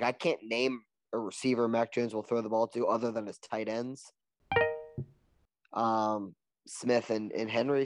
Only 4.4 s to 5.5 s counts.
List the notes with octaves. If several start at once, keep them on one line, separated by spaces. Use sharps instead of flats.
A#4 D#5 G5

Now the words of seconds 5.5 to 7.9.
um, Smith and, and Henry.